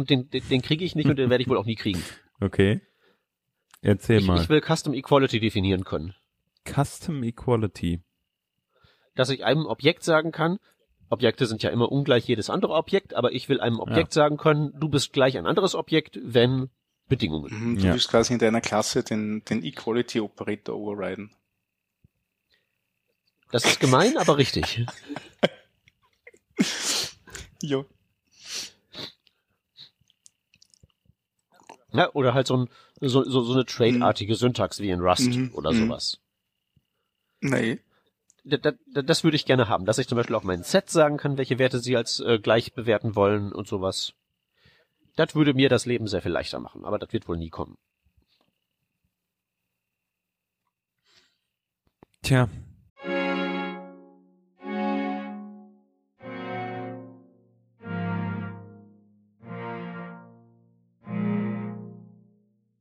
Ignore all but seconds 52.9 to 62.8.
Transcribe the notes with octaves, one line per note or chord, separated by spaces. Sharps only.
F#3 C#4 F4 G#4 C#5
G#3 C#4 F#4
A#2 F#3 C4 F#4
G#2 F3 A#3
A#2 F3 A#3
A#2 F3 G#3